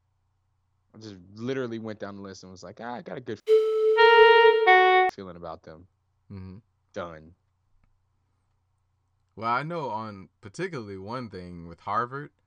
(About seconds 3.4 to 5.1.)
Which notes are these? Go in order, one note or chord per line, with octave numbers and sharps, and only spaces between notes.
A4
A#4
F#4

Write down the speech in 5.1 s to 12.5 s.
feeling about them. hmm Done. Well, I know on particularly one thing with Harvard,